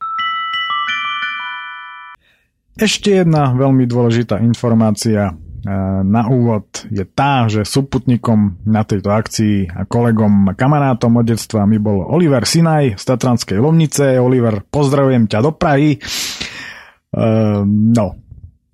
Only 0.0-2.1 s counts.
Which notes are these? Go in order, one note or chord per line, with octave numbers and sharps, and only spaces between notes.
E6
B6 F#7
E6
B6 F#7
D6
F#6 A6 D7 G7
D6
F#6 A6 D7 G7
B5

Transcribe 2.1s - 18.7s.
Ešte jedna veľmi dôležitá informácia na úvod je tá, že súputníkom na tejto akcii a kolegom a kamarátom od detstva mi bol Oliver Sinaj z Tatranskej Lomnice. Oliver, pozdravujem ťa do Prahy. No,